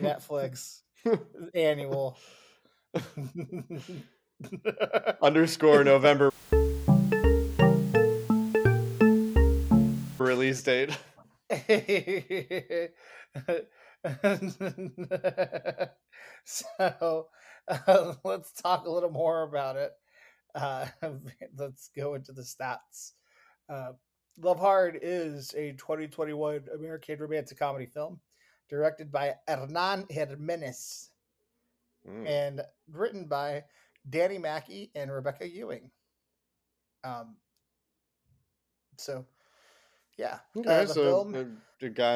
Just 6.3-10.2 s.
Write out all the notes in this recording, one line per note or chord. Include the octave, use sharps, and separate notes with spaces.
C#2 A4
C#3 E3 G3
A4
C#2 A#4
C#3 E3 G3 A#4
A#2 A4
A3
A4
A#2 G4
A3 A4
C#2 A#4
C#3 F3 A3